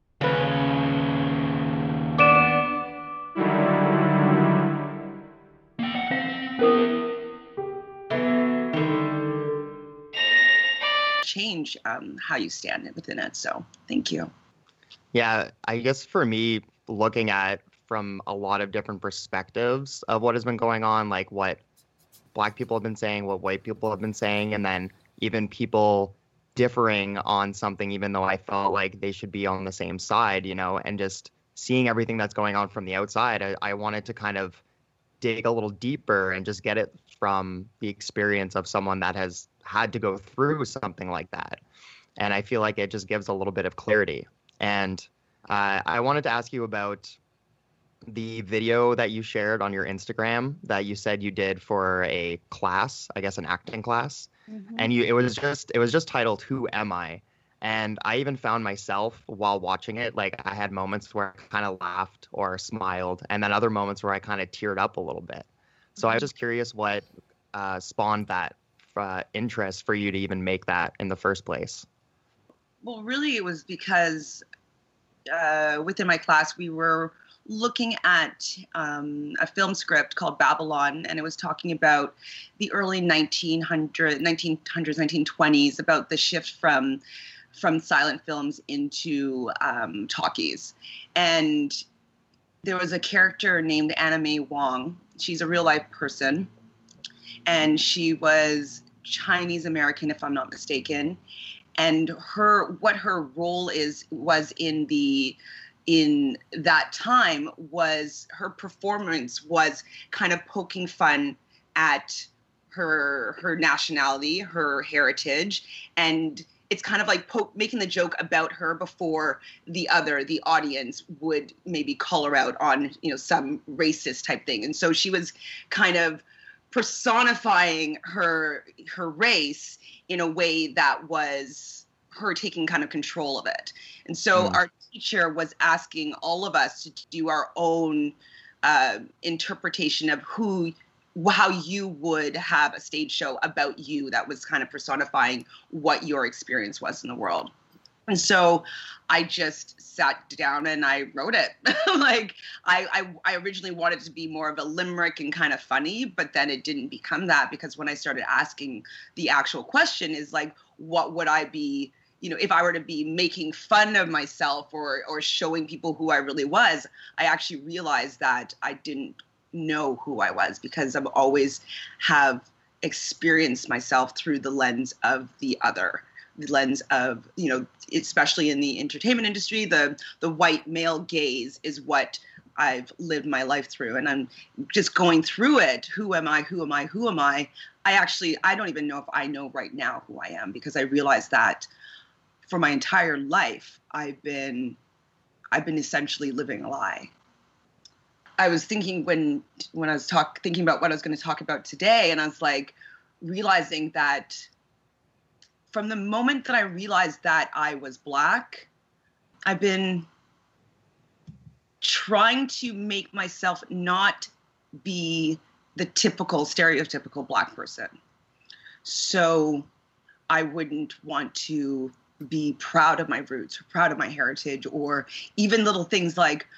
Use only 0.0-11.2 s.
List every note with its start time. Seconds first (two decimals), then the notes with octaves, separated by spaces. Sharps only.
0.21 D#2 C#3 C#4 B4
2.18 B3 D4 D6 D7 E7
3.35 D3 D#3 F#3 G3 E4
5.79 A#3 G5
5.96 F#5
6.11 C4 F5
6.59 B3 C#4 E4 A#4 D#6
7.57 G4
8.10 E3 F#3 B3 A4
8.73 D3 D#3 G3
10.14 A#6 F7
10.81 D5